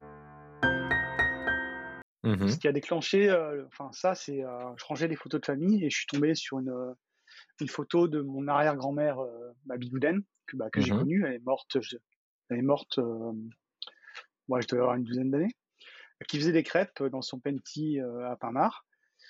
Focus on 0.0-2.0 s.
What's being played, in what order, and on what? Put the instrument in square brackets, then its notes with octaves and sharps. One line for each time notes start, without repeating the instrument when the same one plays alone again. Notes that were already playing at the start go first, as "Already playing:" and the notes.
Already playing: [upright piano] D2
[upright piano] C2 C3 F3 C4 [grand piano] G6
[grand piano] A#6
A#6
G6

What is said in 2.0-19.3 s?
Mm-hmm. Ce qui a déclenché, euh, enfin ça, c'est, euh, je rangeais des photos de famille et je suis tombé sur une une photo de mon arrière-grand-mère, euh, ma Bigouden, que bah, que j'ai mm-hmm. connue. Elle est morte, elle est morte. moi, je devais avoir une douzaine d'années qui faisait des crêpes dans son penty à Pinmar.